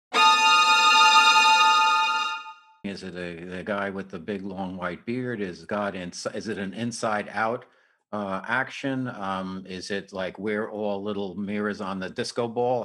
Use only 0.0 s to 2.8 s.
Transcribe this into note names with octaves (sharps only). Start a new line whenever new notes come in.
A5 D#6 F6